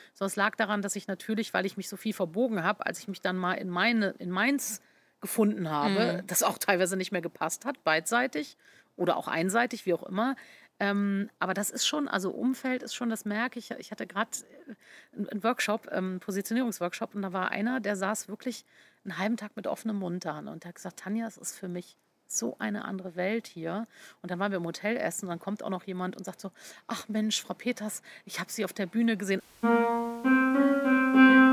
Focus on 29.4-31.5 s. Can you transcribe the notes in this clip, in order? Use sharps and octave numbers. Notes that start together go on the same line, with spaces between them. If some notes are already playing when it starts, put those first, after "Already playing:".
A#3
C4
C#4
C4
C4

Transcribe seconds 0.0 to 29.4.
sondern es lag daran, dass ich natürlich, weil ich mich so viel verbogen habe, als ich mich dann mal in, meine, in Mainz gefunden habe, mhm. das auch teilweise nicht mehr gepasst hat, beidseitig oder auch einseitig, wie auch immer, ähm, aber das ist schon, also Umfeld ist schon, das merke ich. Ich hatte gerade äh, einen Workshop, einen ähm, Positionierungsworkshop, und da war einer, der saß wirklich einen halben Tag mit offenem Mund da und der hat gesagt, Tanja, es ist für mich so eine andere Welt hier. Und dann waren wir im Hotel essen und dann kommt auch noch jemand und sagt so, ach Mensch, Frau Peters, ich habe Sie auf der Bühne gesehen.